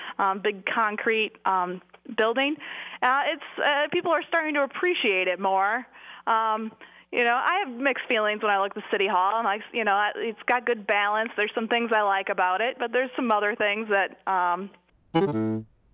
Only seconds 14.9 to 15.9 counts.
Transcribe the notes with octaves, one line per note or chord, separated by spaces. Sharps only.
E3
G3
D3
A2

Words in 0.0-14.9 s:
um, big concrete. Um, building, uh, it's uh, people are starting to appreciate it more. Um, you know, I have mixed feelings when I look at city hall, and like, you know, it's got good balance. There's some things I like about it, but there's some other things that um,